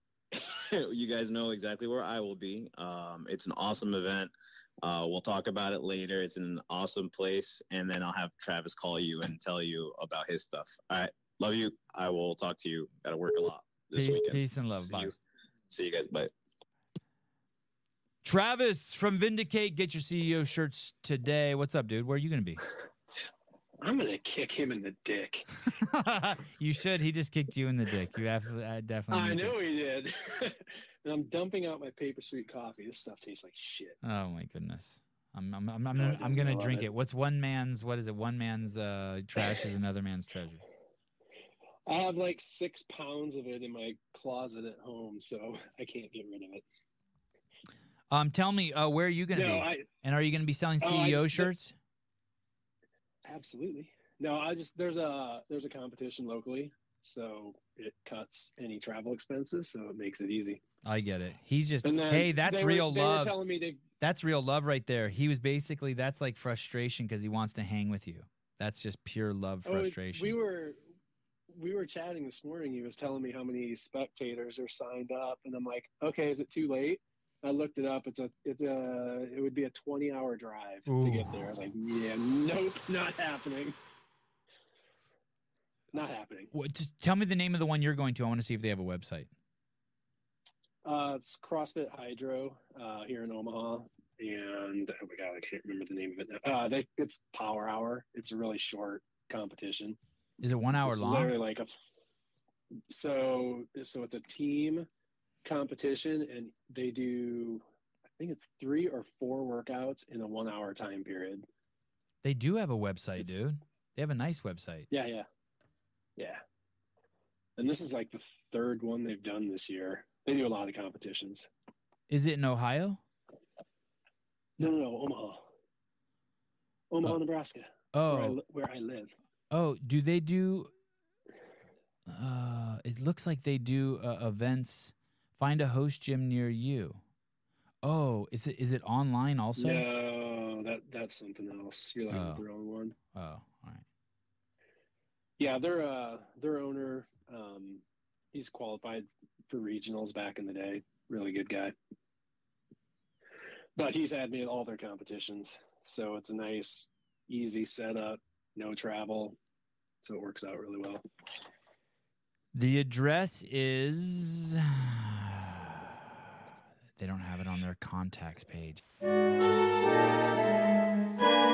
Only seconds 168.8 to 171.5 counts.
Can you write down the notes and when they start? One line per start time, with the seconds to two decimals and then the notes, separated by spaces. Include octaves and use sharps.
169.02 G#2 F#4 D5
169.40 A4 A#4 E6
169.82 A#2 D#4 G4
170.36 G#3 E5
171.19 A#3 D4 B4 G#5 B5 G#6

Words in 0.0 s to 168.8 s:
you guys know exactly where I will be. Um, it's an awesome event. Uh, we'll talk about it later. It's an awesome place, and then I'll have Travis call you and tell you about his stuff. All right, love you. I will talk to you. Got to work a lot this Peace, weekend. peace and love. See Bye. you. See you guys. Bye. Travis from Vindicate, get your CEO shirts today. What's up, dude? Where are you going to be? I'm gonna kick him in the dick. you should. He just kicked you in the dick. You have uh, definitely. I need to- know he did. and I'm dumping out my paper street coffee. This stuff tastes like shit. Oh my goodness. I'm I'm I'm, I'm, No, I'm gonna drink it. it. What's one man's what is it? One man's uh trash is another man's treasure. I have like six pounds of it in my closet at home, so I can't get rid of it. Um tell me, uh where are you gonna No, be? I- and are you gonna be selling Oh, CEO just- shirts? Absolutely. No, I just there's a there's a competition locally, so it cuts any travel expenses, so it makes it easy. I get it. He's just hey, that's real were love. telling me to- That's real love right there. He was basically that's like frustration because he wants to hang with you. That's just pure love Oh, frustration. we were we were chatting this morning. He was telling me how many spectators are signed up, and I'm like, okay, is it too late? I looked it up. It's a it's a it would be a 20 hour drive to get there. I was like, yeah, nope, not happening. Not happening. What, tell me the name of the one you're going to. I want to see if they have a website. Uh, it's CrossFit Hydro uh, here in Omaha, and oh my god, I can't remember the name of it. Now. Uh, they, it's Power Hour. It's a really short competition. Is it one hour it's long? Literally like a so so it's a team competition, and they do I think it's three or four workouts in a one hour time period. They do have a website, dude. They have a nice website. Yeah, yeah, yeah. And this is like the third one they've done this year. They do a lot of competitions. Is it in Ohio? No, no, no, Omaha, Omaha, Nebraska. where I, Oh, where I live. oh, do they do? Uh, it looks like they do uh, events. Find a host gym near you. Oh, is it is it online also? no, that that's something else. You're like Oh. the wrong one. Oh, all right. Yeah, their uh their owner, um, he's qualified for regionals back in the day. Really good guy. But he's had me at all their competitions, so it's a nice, easy setup, no travel, so it works out really well. The address is. They don't have it on their contacts page.